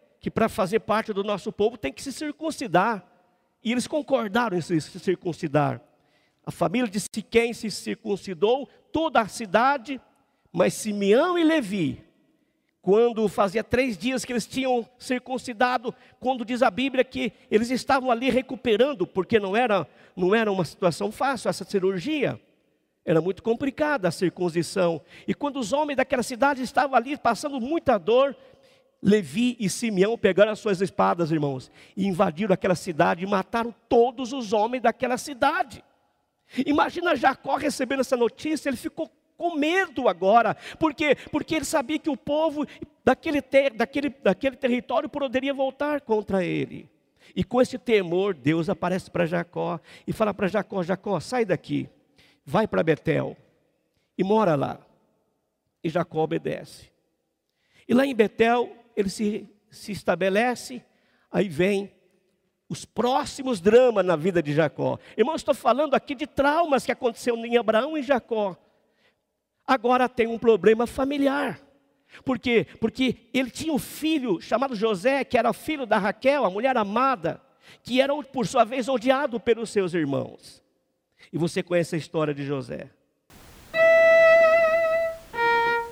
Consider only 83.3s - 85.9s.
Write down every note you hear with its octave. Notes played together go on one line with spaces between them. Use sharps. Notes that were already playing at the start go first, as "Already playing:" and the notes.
E5
A#4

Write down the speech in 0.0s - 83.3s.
que para fazer parte do nosso povo tem que se circuncidar. E eles concordaram em se circuncidar. A família de Siquém se circuncidou, toda a cidade, mas Simeão e Levi, quando fazia três dias que eles tinham circuncidado, quando diz a Bíblia que eles estavam ali recuperando, porque não era, não era uma situação fácil essa cirurgia. Era muito complicada a circuncisão. E quando os homens daquela cidade estavam ali passando muita dor, Levi e Simeão pegaram as suas espadas, irmãos, e invadiram aquela cidade e mataram todos os homens daquela cidade. Imagina Jacó recebendo essa notícia, ele ficou com medo agora, por quê? Porque ele sabia que o povo daquele, ter, daquele, daquele território poderia voltar contra ele. E com esse temor, Deus aparece para Jacó e fala para Jacó: Jacó, sai daqui vai para Betel e mora lá. E Jacó obedece. E lá em Betel, ele se, se estabelece, aí vem os próximos dramas na vida de Jacó. Irmão, estou falando aqui de traumas que aconteceu em Abraão e Jacó. Agora tem um problema familiar. Por quê? Porque ele tinha um filho chamado José, que era filho da Raquel, a mulher amada, que era, por sua vez, odiado pelos seus irmãos. E você conhece a história de José.